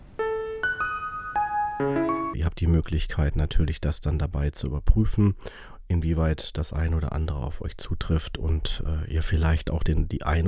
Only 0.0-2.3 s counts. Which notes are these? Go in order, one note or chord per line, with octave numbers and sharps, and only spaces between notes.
A4
F#6
D#6
G#5
C#3
E4
C#6